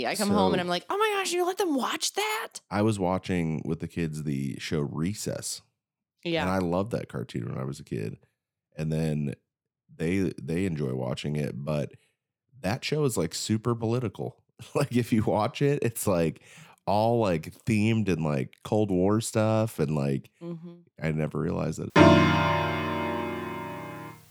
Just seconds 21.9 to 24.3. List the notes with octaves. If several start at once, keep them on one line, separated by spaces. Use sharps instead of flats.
F#2 A#2 D#3 D4 E4 F4